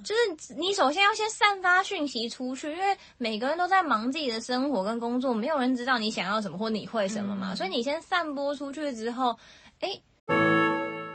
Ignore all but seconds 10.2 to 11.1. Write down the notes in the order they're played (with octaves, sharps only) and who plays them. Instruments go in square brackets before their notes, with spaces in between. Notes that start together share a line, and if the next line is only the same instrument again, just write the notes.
[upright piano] A1 A2 E3 B3 [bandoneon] A4 C#5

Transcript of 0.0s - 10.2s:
就是你首先要先散发讯息出去，因为每个人都在忙自己的生活跟工作，没有人知道你想要什么或你会什么嘛。嗯、所以你先散播出去之后，哎，